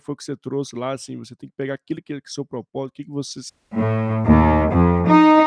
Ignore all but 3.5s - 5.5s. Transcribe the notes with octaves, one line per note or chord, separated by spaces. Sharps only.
A2
D#2
F2
D#4